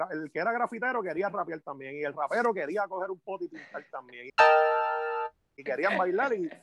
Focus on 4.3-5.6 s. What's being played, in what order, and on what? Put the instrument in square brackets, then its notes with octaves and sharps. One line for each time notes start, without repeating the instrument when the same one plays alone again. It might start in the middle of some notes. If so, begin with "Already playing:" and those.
[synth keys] A#4 D#5 G5 A5 E6 F6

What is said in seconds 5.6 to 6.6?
Y querían bailar y,